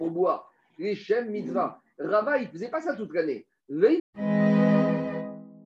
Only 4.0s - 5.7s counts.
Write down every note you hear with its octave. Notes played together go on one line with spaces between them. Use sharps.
E3 G#3 C4 B4 D#5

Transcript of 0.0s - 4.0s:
pour boire, les Shem Mitzvah. Rava, il ne faisait pas ça toute l'année. Veille